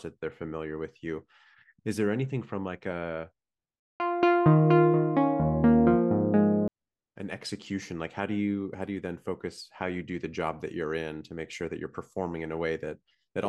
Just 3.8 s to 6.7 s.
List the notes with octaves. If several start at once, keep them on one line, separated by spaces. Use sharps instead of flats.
F4
F4
D#3
F4
D#3
C#4
D#2
A#3
F3
G#2
G#3